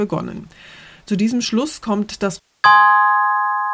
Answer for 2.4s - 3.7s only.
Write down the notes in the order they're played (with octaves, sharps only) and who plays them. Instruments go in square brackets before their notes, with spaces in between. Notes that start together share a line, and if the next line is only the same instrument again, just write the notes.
[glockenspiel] G#5 C6 D#6 G#6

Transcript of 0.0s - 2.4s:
begonnen. Zu diesem Schluss kommt das